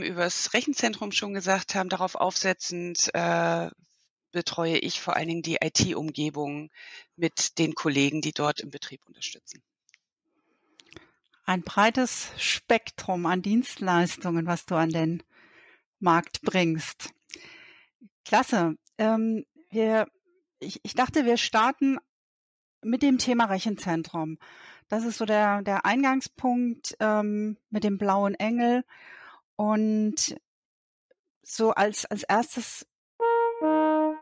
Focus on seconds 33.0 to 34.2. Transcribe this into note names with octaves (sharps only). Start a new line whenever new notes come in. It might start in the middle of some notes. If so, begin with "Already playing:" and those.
A#4
D#4